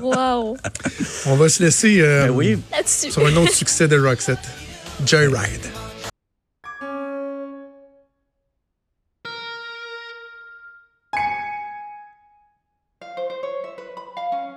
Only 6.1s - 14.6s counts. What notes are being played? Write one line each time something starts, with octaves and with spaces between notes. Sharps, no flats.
D6 G#6
C#4 C#5
A#4 F6
G#5 C#7
F5
C5
C5
C#5
E5
B4
B5
F5
C#4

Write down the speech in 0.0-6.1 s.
Wow. On va se laisser euh, Ben oui. Sur un autre succès de Roxette. Joyride.